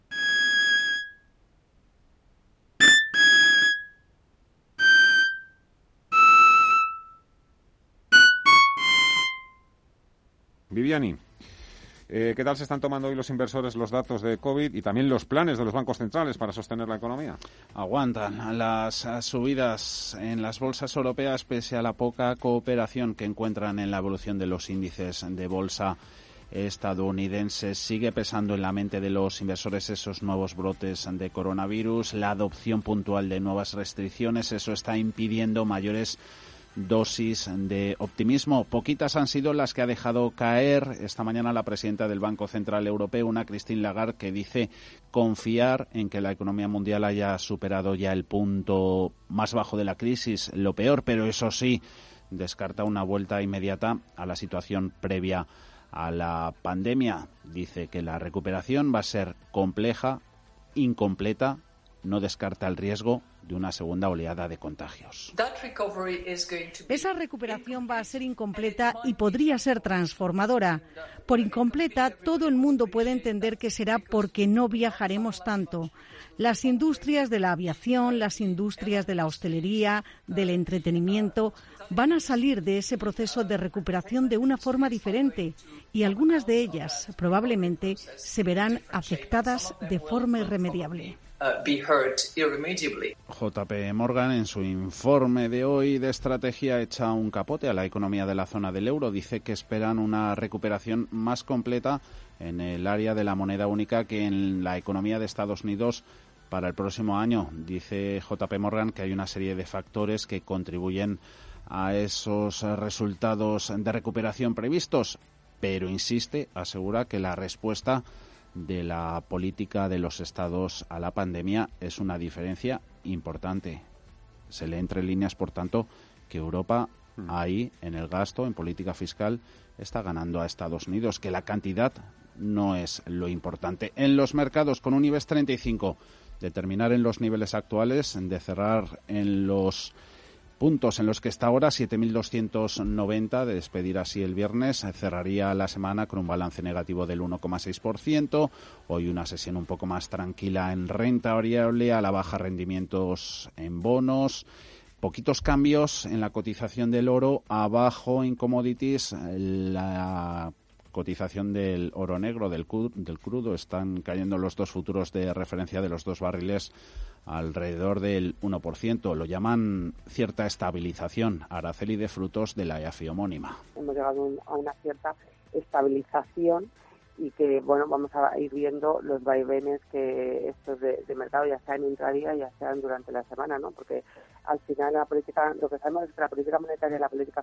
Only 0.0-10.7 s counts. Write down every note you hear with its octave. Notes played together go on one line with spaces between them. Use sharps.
G#6
A6
G#6
G6
E6
F#6
C#6
C6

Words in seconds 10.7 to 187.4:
Viviani, eh, ¿qué tal se están tomando hoy los inversores los datos de COVID y también los planes de los bancos centrales para sostener la economía? Aguantan las subidas en las bolsas europeas pese a la poca cooperación que encuentran en la evolución de los índices de bolsa estadounidense sigue pesando en la mente de los inversores esos nuevos brotes de coronavirus, la adopción puntual de nuevas restricciones, eso está impidiendo mayores dosis de optimismo. Poquitas han sido las que ha dejado caer esta mañana la presidenta del Banco Central Europeo, una Christine Lagarde, que dice confiar en que la economía mundial haya superado ya el punto más bajo de la crisis, lo peor, pero eso sí, descarta una vuelta inmediata a la situación previa a la pandemia. Dice que la recuperación va a ser compleja, incompleta, no descarta el riesgo de una segunda oleada de contagios. Esa recuperación va a ser incompleta y podría ser transformadora. Por incompleta, todo el mundo puede entender que será porque no viajaremos tanto. Las industrias de la aviación, las industrias de la hostelería, del entretenimiento, van a salir de ese proceso de recuperación de una forma diferente y algunas de ellas probablemente se verán afectadas de forma irremediable. JP Morgan en su informe de hoy de estrategia echa un capote a la economía de la zona del euro. Dice que esperan una recuperación más completa en el área de la moneda única que en la economía de Estados Unidos para el próximo año. Dice JP Morgan que hay una serie de factores que contribuyen a esos resultados de recuperación previstos, pero insiste, asegura que la respuesta de la política de los estados a la pandemia es una diferencia importante. Se lee entre líneas, por tanto, que Europa mm. ahí, en el gasto, en política fiscal, está ganando a Estados Unidos, que la cantidad no es lo importante. En los mercados, con un IBEX 35, de terminar en los niveles actuales, de cerrar en los puntos en los que está ahora, 7.290, de despedir así el viernes. Cerraría la semana con un balance negativo del 1,6%. Hoy una sesión un poco más tranquila en renta variable, a la baja rendimientos en bonos. Poquitos cambios en la cotización del oro, abajo en commodities, la cotización del oro negro, del, crudo, están cayendo los dos futuros de referencia de los dos barriles alrededor del 1%. Lo llaman cierta estabilización. Araceli de frutos de la EAFI homónima. Hemos llegado a una cierta estabilización y que bueno vamos a ir viendo los vaivenes que estos de, mercado ya sean intradía ya sean durante la semana no porque al final la política lo que sabemos es que la política monetaria y la política